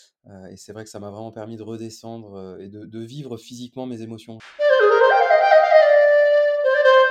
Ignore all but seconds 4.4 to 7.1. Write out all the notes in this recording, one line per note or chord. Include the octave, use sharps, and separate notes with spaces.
D5
C5
G#4
A#4
C5
G5
F5
D#5
G5
D#5
F5
D#5
D5
C5
D5
C5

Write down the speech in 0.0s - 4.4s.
Euh, et c'est vrai que ça m'a vraiment permis de redescendre et de, vivre physiquement mes émotions.